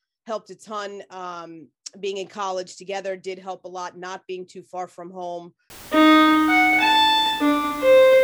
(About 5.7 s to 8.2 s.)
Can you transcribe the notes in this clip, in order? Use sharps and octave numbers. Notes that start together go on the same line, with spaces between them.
D#4
F#5
A5
D4
C5